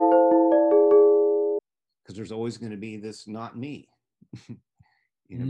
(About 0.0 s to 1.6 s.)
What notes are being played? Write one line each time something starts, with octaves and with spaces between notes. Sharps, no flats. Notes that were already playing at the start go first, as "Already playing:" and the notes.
Already playing: E4 A4 C5 F5 A5
C5
E4
D5
G#4
G#4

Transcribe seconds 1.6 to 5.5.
because there's always going to be this not me, you know, mm-hmm.